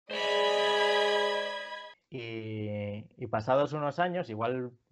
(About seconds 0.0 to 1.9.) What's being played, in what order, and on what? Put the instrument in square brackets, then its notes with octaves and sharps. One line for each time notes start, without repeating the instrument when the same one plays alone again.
[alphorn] G#3 [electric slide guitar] C5 D5 [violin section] D#5 B5 G#6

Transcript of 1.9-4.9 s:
y, pasados unos años, igual